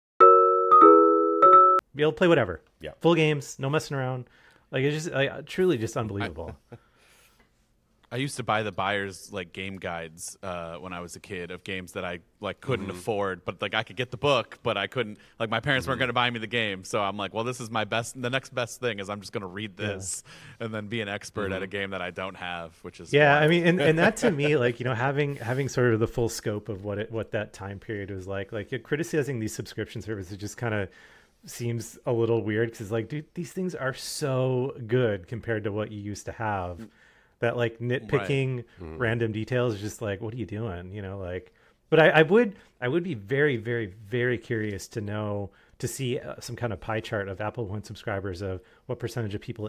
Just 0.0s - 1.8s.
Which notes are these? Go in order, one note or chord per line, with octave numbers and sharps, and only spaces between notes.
F#4 A#4 C#5 E6
D#6
E4 G#4 B4 E6
F#4 C#5 E6
E6